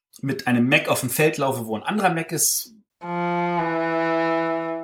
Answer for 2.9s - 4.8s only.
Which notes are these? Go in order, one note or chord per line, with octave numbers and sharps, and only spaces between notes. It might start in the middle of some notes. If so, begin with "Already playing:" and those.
F3
E3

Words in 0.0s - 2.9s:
mit einem Mac auf dem Feld laufe, wo ein anderer Mac ist.